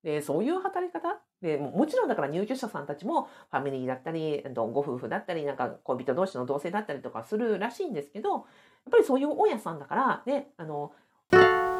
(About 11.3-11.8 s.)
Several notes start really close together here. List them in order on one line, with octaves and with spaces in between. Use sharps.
F#4 A4 F#5 F5